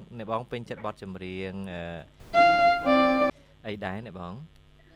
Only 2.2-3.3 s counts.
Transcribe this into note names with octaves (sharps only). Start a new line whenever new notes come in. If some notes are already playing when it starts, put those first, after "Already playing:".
F5
C4 D5